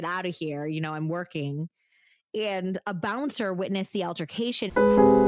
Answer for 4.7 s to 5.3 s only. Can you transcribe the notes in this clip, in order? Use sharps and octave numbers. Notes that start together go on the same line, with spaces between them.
G#3 B4
C3 G#4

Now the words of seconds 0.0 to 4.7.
out of here. You know, I'm working. And a bouncer witnessed the altercation